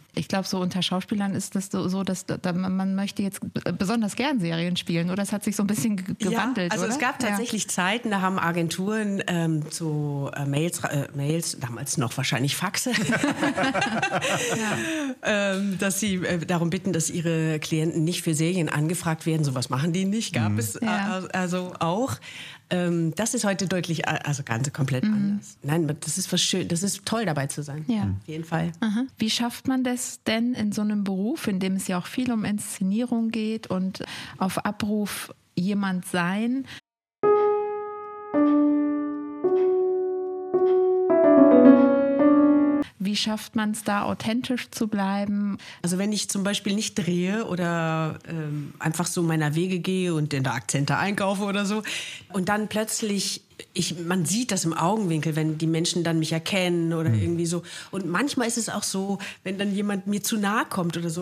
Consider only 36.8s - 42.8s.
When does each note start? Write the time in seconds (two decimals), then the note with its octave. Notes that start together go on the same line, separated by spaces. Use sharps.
37.23 G#4
38.34 D4
39.44 F#4
40.54 F#4
41.10 E4
41.24 D4
41.37 C#4
41.51 B3
41.65 C#4
42.19 D4